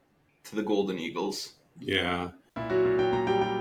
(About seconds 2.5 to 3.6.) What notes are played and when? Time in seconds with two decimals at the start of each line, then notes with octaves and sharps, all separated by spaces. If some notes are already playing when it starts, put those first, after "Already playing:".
2.56 A#2 E4
2.70 F#3 F#4
2.85 A#2
2.99 F#3 G5
3.12 A#2 A#5
3.27 G3 G5
3.41 G3 G5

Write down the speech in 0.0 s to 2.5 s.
to the Golden Eagles. yeah,